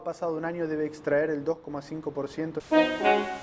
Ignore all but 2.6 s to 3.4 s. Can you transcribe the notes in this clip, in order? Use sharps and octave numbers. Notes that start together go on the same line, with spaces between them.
F3 B3 D#4
G#3 C#4 F#4